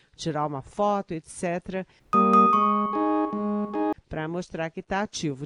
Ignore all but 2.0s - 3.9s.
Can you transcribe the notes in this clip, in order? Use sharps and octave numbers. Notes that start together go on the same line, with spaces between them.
G3 A#3 D#6
D#6
G#3 C#6
D#4 G#4
G#3
D#4 G#4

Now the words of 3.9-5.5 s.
para mostrar que está ativo.